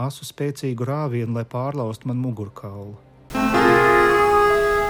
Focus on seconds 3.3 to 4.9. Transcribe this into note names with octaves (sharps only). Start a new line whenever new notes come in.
A3 C4 E6
C3 F4 G#4 A#4
C#6 D#6
E5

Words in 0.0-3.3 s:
asu spēcīgu rāvienu, lai pārlaustu man mugurkaulu.